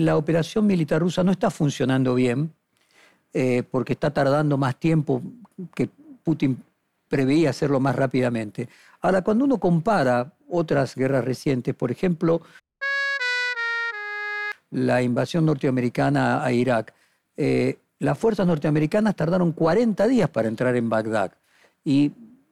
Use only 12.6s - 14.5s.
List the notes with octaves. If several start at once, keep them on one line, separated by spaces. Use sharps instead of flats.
C#5
B4
A#4
G#4